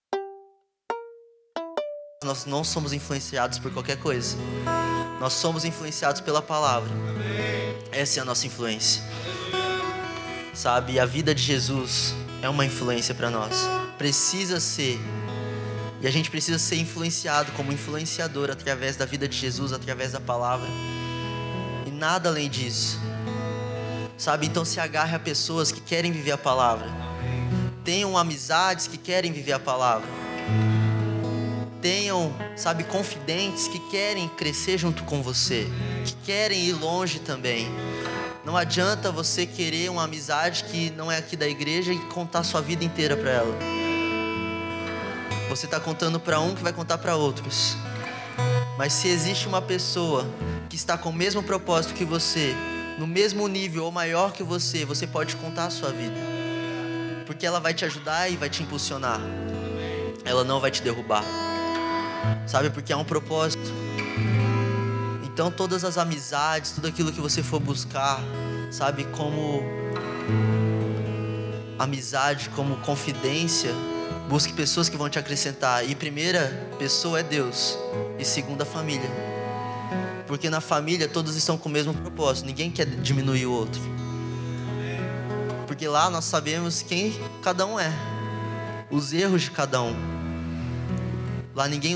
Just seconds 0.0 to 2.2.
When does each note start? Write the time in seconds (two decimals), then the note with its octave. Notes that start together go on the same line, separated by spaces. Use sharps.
0.13 G4
0.90 A#4
1.56 E4
1.77 D5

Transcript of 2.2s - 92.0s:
nós não somos influenciados por qualquer coisa. Nós somos influenciados pela palavra. Essa é a nossa influência. Sabe, a vida de Jesus é uma influência para nós. Precisa ser. E a gente precisa ser influenciado como influenciador através da vida de Jesus, através da palavra nada além disso. Sabe? Então se agarre a pessoas que querem viver a palavra. Tenham amizades que querem viver a palavra. Tenham, sabe, confidentes que querem crescer junto com você, que querem ir longe também. Não adianta você querer uma amizade que não é aqui da igreja e contar sua vida inteira para ela. Você está contando para um que vai contar para outros. Mas se existe uma pessoa que está com o mesmo propósito que você, no mesmo nível ou maior que você, você pode contar a sua vida. Porque ela vai te ajudar e vai te impulsionar. Ela não vai te derrubar. Sabe? Porque há um propósito. Então todas as amizades, tudo aquilo que você for buscar, sabe, como amizade, como confidência, busque pessoas que vão te acrescentar. E primeira pessoa é Deus, e segunda família. Porque na família todos estão com o mesmo propósito, ninguém quer diminuir o outro. Porque lá nós sabemos quem cada um é, os erros de cada um. Lá ninguém